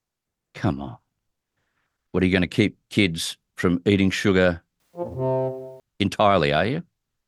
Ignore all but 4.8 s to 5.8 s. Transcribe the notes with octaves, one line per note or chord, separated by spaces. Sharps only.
F3
A#2
F2
C3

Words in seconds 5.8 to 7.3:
entirely, are you?